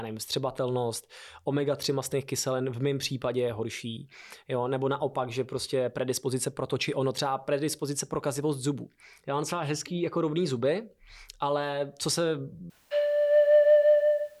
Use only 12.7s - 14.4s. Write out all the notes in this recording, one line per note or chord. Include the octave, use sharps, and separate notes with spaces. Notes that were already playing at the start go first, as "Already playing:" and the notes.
D5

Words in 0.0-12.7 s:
nevím, střebatelnost, omega-3 mastných kyselin v mém případě je horší. Jo? Nebo naopak, že prostě predispozice pro to, či ono, třeba predispozice pro kazivost zubů. Já mám třeba hezký jako rovný zuby, ale co se